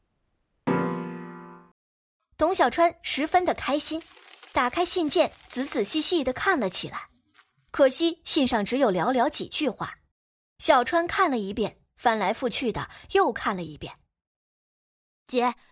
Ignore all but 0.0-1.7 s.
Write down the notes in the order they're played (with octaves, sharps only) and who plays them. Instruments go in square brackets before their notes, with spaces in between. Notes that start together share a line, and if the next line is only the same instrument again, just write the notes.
[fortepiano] A#2 F3 G3 B3